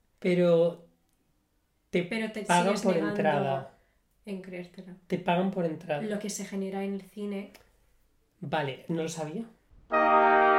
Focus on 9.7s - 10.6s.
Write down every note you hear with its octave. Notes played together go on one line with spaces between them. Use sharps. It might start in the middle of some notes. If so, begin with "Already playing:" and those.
A#3 D#4 G4 D#5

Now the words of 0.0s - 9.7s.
Pero te Pero te pagan por negando entrada. En creértelo. Te pagan por entrada. Lo que se genera en el cine, Vale, no lo sabía.